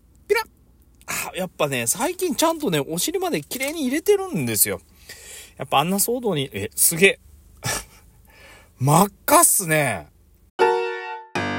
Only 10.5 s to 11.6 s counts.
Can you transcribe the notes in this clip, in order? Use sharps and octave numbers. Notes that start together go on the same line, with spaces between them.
F#4 A#4 A5
G1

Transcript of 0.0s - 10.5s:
ピラあ、やっぱね、最近ちゃんとね、お尻まで綺麗に入れてるんですよ。やっぱあんな騒動に、え、すげえ。真っ赤っすね。